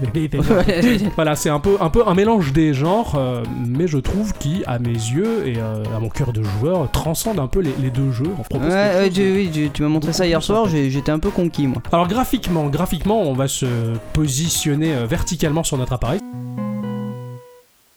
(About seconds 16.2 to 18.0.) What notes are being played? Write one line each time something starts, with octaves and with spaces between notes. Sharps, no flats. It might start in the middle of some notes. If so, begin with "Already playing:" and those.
Already playing: B3
B2
G#3 C5
B2 B4